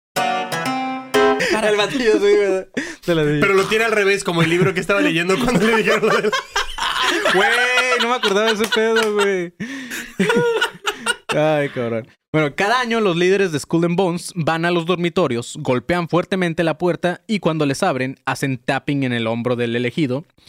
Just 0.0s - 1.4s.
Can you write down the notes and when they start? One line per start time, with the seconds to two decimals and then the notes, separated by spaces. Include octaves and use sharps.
0.16 F#3 A#3 D4
0.52 E3 G#5
0.66 C4
1.14 C4 E4 G#4 C5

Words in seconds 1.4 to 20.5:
para. el batillo, sí, güey. Te lo dije. Pero lo tiene al revés, como el libro que estaba leyendo cuando le dijeron lo del- Güey, no me acordaba de ese pedo, güey. Ay, cabrón. Bueno, cada año los líderes de Skull and Bones van a los dormitorios, golpean fuertemente la puerta y cuando les abren, hacen tapping en el hombro del elegido